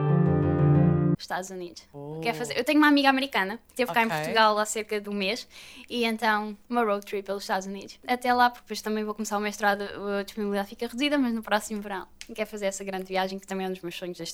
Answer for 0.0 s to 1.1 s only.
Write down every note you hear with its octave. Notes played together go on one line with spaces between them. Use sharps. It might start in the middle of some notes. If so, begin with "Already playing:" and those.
Already playing: D3 G4 A4
F3
F2
F2
D3
F3